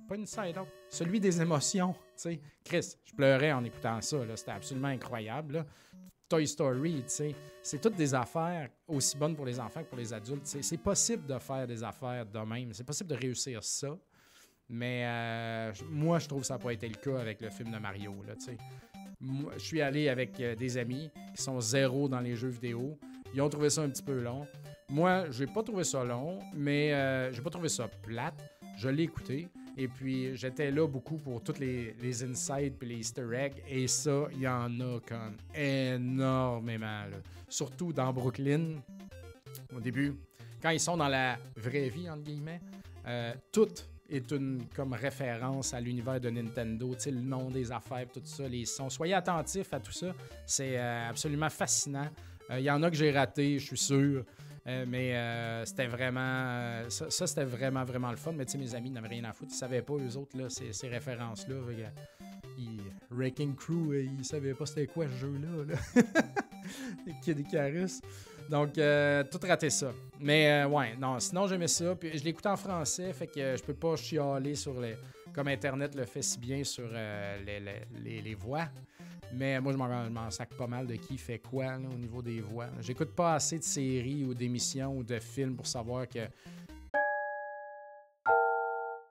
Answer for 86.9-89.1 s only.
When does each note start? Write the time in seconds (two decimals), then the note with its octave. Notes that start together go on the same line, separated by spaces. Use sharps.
86.94 D5 G#5 G#6
88.26 A#4 E5 G5 A5 F6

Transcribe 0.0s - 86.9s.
Pas Inside Out, celui des émotions. Sais, Chris, je pleurais en écoutant ça. C'était absolument incroyable. Toy Story, c'est toutes des affaires aussi bonnes pour les enfants que pour les adultes. C'est possible de faire des affaires de même. C'est possible de réussir ça. Mais moi, je trouve que ça n'a pas été le cas avec le film de Mario. Je suis allé avec des amis qui sont zéro dans les jeux vidéo. Ils ont trouvé ça un petit peu long. Moi, j'ai pas trouvé ça long, mais euh, j'ai pas trouvé ça plate. Je l'ai écouté. Et puis, j'étais là beaucoup pour tous les, les insights et les easter eggs. Et ça, il y en a comme énormément. Surtout dans Brooklyn, au début, quand ils sont dans la vraie vie, entre guillemets, euh, tout est une comme référence à l'univers de Nintendo, le nom des affaires, tout ça, les sons. Soyez attentifs à tout ça. C'est euh, absolument fascinant. Il euh, y en a que j'ai raté, je suis sûr. Euh, mais euh, c'était vraiment. ça, c'était vraiment, vraiment le fun. Mais tu sais, mes amis n'avaient rien à foutre. Ils savaient pas, eux autres, là, ces, ces références-là. Wrecking Crew, ils savaient pas c'était quoi ce jeu-là. Là. Kid Icarus. Donc, tout raté ça. Mais ouais, non, sinon j'aimais ça. Puis je l'écoutais en français, fait que je peux pas chialer sur les. Comme Internet le fait si bien sur les, les, les, voix. Mais moi, je m'en sac pas mal de qui fait quoi au niveau des voix. J'écoute pas assez de séries ou d'émissions ou de films pour savoir que